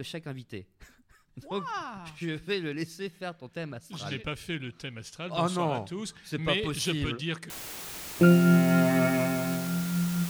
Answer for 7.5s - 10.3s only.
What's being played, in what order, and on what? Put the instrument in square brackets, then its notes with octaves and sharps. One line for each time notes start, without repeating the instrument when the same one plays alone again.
[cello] C3 [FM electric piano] F3 F6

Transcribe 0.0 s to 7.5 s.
chaque invité. Donc, Waouh je vais le laisser faire ton thème Je astral. n'ai pas fait le thème astral. Oh Bonsoir non, à tous. c'est pas mais possible. je peux dire que